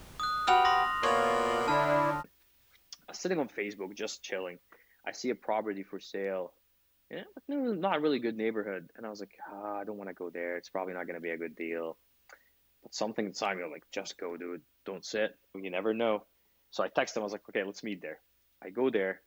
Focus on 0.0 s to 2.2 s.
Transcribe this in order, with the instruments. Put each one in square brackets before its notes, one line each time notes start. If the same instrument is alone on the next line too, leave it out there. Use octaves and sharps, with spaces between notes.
[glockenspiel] D#6 F#6
[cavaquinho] F#4 G4 B4 [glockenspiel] F6 F7
[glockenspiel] C6 D#6 A#6
[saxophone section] B2 A#3 D5 [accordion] F4 [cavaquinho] C#5
[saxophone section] D3 [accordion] D4 E4 [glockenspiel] A5 F6